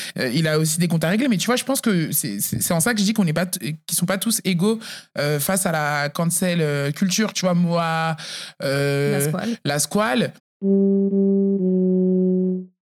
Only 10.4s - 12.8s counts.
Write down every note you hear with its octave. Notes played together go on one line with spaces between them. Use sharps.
G3
G3
F#3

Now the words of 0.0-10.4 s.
euh, il a aussi des comptes à régler. Mais tu vois, je pense que c'est en ça que je dis qu'on n'est pas, qu'ils sont pas tous égaux euh, face à la cancel culture. Tu vois, moi, euh, La squale. la squale,